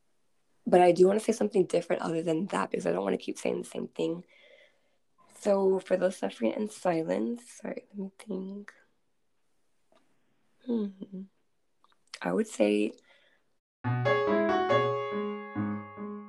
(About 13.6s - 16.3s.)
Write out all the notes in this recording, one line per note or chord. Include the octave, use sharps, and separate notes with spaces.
B2
G#4 C#5
G#3 E4
F#4
B2 G#4 C#5
G#3
G#2
G#3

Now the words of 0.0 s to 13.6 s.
But I do want to say something different other than that because I don't want to keep saying the same thing. So, for those suffering in silence, sorry, let me think. Hmm. I would say